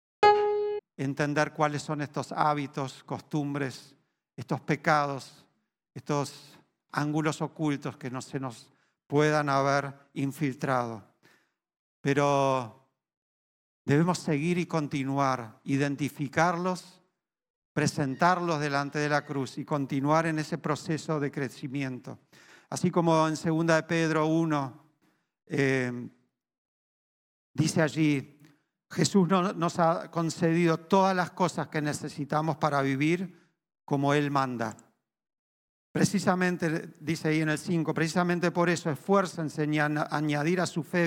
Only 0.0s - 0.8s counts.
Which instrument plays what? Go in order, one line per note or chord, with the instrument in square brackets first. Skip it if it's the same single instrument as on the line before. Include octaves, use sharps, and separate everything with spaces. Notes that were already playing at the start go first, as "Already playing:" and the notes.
[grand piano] G#4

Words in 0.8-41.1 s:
entender cuáles son estos hábitos, costumbres, estos pecados, estos ángulos ocultos que no se nos puedan haber infiltrado. Pero debemos seguir y continuar, identificarlos, presentarlos delante de la cruz y continuar en ese proceso de crecimiento. Así como en 2 de Pedro 1 eh, dice allí, Jesús nos ha concedido todas las cosas que necesitamos para vivir como Él manda. Precisamente, dice ahí en el 5, precisamente por eso esfuércense en añadir a su fe